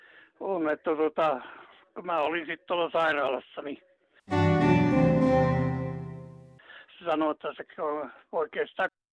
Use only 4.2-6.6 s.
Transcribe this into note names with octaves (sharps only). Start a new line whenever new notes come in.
G2 E3 D4 F#4
E2 B2 F#3 D4 F#4
D2 C3 E3 C4
E2 C3 C4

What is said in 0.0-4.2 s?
on, että tuota, kun mä olin sitten tuolla sairaalassa, niin